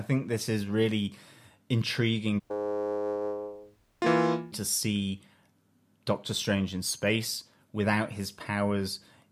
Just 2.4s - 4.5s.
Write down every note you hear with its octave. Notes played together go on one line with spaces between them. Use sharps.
G#2
E3 A#3 F4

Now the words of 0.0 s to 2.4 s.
think this is really intriguing